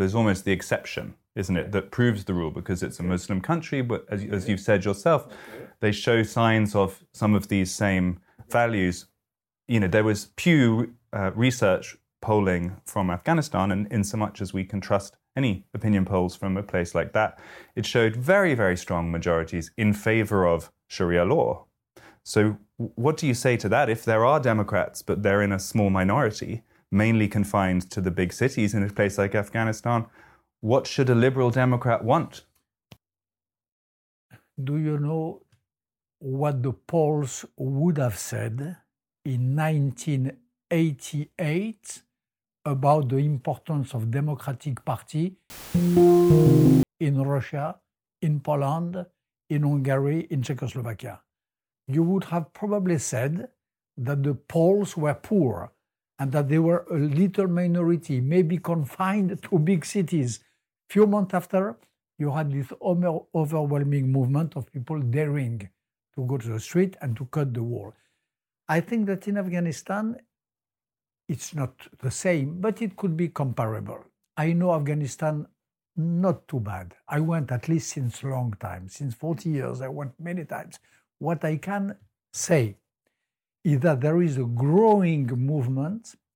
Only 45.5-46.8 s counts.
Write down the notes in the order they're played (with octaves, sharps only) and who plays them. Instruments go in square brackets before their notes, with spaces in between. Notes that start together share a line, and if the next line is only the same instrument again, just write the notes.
[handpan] F3
F4
D#3
C3
C4